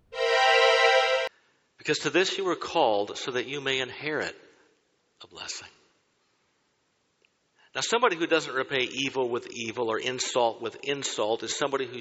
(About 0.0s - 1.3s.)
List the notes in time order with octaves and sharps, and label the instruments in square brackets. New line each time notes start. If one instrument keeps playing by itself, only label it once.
[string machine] A#4 C5 E5 G5 A#5 B5